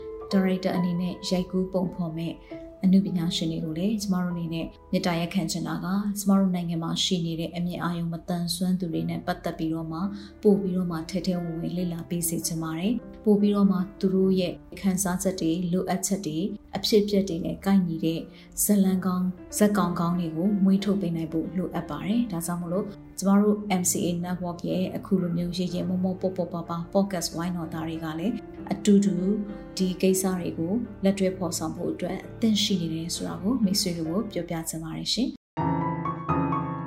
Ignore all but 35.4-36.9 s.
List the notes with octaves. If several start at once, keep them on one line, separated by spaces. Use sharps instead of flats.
F2 C#3 E3 A#5
B5
C#6
F2 C#3 E3 D#6
C#6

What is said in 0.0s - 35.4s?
ဒါရိုက်တာအနေနဲ့ရိုက်ကူးပုံဖော်မဲ့အမှုပညာရှင်တွေကိုလည်းကျမတို့အနေနဲ့မေတ္တာရက်ခံချင်တာကကျမတို့နိုင်ငံမှာရှိနေတဲ့အမြင့်အာရုံမတန်ဆွမ်းသူတွေနဲ့ပတ်သက်ပြီးတော့မှပို့ပြီးတော့မှထဲထဲဝင်ဝင်လေ့လာပေးစေချင်ပါတယ်။ပို့ပြီးတော့မှသူတို့ရဲ့ခံစားချက်တွေလိုအပ်ချက်တွေအဖြစ်အပျက်တွေနဲ့ကိုက်ညီတဲ့ဇလံကောင်းဇက်ကောင်ကောင်းတွေကိုမွေးထုတ်ပေးနိုင်ဖို့လိုအပ်ပါတယ်။ဒါကြောင့်မလို့ ကျမတို့ MCA network ရဲ့အခုလိုမျိုးရေရေမောမောပေါပေါပါပါ podcast ဝိုင်းတော်သားတွေကလည်း အတူတူဒီကိစ္စတွေကိုလက်တွဲဖော်ဆောင်ဖို့အတွက်အသင့်ရှိနေတယ်ဆိုတာကိုမိတ်ဆွေတို့ပြောပြချင်ပါတယ်ရှင်